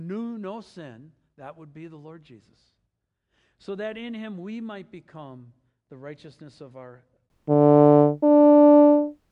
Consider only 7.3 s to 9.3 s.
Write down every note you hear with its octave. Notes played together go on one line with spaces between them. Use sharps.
D3
D4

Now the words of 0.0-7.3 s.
knew no sin. That would be the Lord Jesus. So that in him we might become the righteousness of our